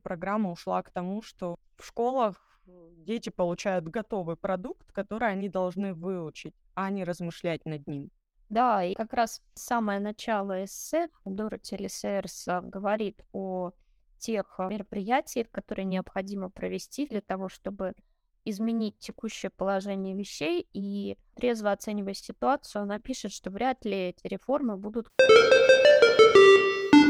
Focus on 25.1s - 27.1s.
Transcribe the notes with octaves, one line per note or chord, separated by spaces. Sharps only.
C5
A4
A#4
C5
C5
D5
A#4
A4
G4
D4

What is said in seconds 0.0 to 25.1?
программа ушла к тому, что в школах дети получают готовый продукт, который они должны выучить, а не размышлять над ним. Да, и как раз самое начало эссе Дороти Лисерс говорит о тех мероприятиях, которые необходимо провести для того, чтобы изменить текущее положение вещей и трезво оценивая ситуацию, она пишет, что вряд ли эти реформы будут